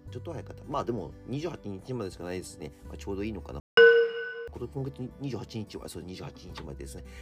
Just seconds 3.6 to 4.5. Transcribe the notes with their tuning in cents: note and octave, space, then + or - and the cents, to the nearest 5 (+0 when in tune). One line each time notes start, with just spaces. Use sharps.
A#4 -5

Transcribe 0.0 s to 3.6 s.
ちょっと早かった。まあでも、28日までしかないですね。まあ、ちょうどいいのかな。